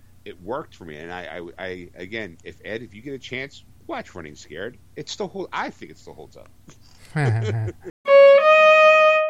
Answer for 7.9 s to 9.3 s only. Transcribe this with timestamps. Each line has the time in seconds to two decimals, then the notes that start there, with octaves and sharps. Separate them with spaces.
8.07 C#5
8.42 D#5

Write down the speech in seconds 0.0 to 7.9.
it worked for me. And I, I, I again, if Ed, if you get a chance, watch Running Scared. It still hold. I think it still holds up.